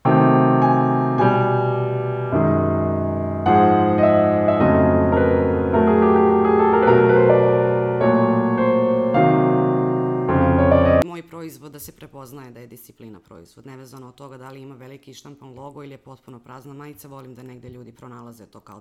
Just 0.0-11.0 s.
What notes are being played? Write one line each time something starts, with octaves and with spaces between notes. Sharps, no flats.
C3 D#3 F#3 A3 G5
G#5
B2 G3 G#5
F#2 D#3 G#3
G#2 F3 G#3 F#5
D#5
E5
E5
F2 C#3 F#3 A3 D#5
A#4
B4
A2 F#3 A3 A#4
G#4
G4
G4
G4
G#4
A4
A#4
B4
B2 F#3 A3 A#4
B4
C5
D5
A#2 F#3 A3 C#5
C5
C3 D#3 F#3 F5
F2 C#3 F3
C#5
D5
D#5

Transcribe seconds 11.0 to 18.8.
moj proizvod da se prepoznaje da je disciplina proizvod, nevezano od toga da li ima veliki štampan logo ili je potpuno prazna majica, volim da negde ljudi pronalaze to kao